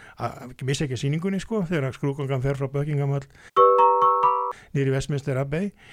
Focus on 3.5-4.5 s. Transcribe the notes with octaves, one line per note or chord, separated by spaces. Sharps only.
G4 B4 D5 C#6 E6
A#5 C#6
C#6 E6
B5 D6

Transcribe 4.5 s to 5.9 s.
nýri Westminster Abbey